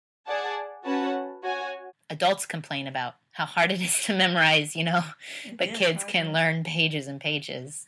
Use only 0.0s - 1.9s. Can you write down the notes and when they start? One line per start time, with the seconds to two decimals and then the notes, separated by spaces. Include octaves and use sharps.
0.27 G#4 D5 F#5 A5
0.85 C#4 F#4 B4 F#5 A5
1.43 F#4 C#5 G#5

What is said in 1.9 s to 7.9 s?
adults complain about how hard it is to memorize, you know, It but kids hard. can learn pages and pages.